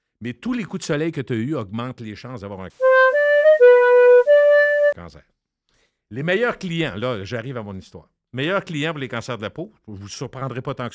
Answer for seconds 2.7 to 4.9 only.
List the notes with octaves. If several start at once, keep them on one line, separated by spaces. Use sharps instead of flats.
C5
D5
D#5
B4
D5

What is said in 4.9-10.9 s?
cancer. Les meilleurs clients, là, j'arrive à mon histoire. Meilleurs clients pour les cancers de la peau, vous ne vous surprendrez pas tant que